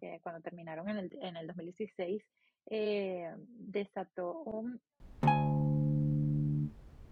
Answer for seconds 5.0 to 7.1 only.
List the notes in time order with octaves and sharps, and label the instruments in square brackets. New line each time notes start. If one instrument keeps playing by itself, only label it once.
[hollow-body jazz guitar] D2 G#5